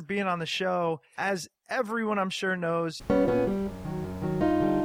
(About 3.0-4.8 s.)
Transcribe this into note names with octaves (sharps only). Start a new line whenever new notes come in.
G3 B3 C#4
A#2 B3 C#4
G3
F#2
D#3 F#3
F#2
D#3 F#3
G2 D#4 F4
D3 G3